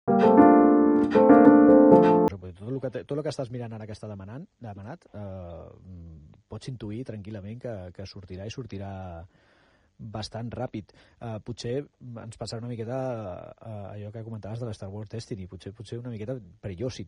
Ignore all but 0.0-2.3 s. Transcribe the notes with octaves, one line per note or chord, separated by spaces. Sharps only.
G3 A#3
A3 C4
D4 F4
A3 C4
A#3 D4
A#3 D4
A3 C4
F3 A3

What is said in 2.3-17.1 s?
Tot el que, tot el que estàs mirant ara que està demanant, demanat, eh, pots intuir tranquil·lament que, que sortirà i sortirà bastant ràpid. Uh, potser ens passarà una miqueta uh, allò que comentaves de la Star Wars Destiny, potser, potser una miqueta perillós i